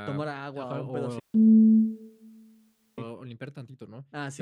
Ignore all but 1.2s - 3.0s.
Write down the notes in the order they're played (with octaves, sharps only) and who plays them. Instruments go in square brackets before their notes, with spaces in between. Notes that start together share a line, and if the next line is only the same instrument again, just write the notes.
[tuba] A3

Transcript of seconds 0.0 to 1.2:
Tomar agua o pedo así.